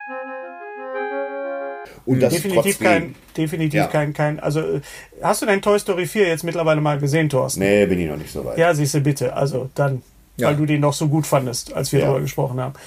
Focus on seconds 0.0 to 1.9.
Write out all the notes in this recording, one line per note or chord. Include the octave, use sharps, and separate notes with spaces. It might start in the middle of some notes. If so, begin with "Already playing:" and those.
Already playing: G#5
C4
C4
F4
G#4
C4
G#4 G5
C#4
C#4
F4
G#4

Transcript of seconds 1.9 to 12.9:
Und das definitiv trotzdem. kein, definitiv Ja. kein, kein, also äh, hast du dein Toy Story 4 jetzt mittlerweile mal gesehen, Thorsten? Nee, bin ich noch nicht so weit. Ja, siehst du bitte, also dann, Ja. weil du den noch so gut fandest, als wir Ja. darüber gesprochen haben.